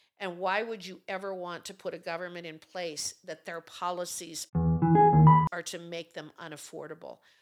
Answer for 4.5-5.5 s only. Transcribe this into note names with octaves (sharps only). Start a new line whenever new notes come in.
E2
E3
G#4
D#2
B5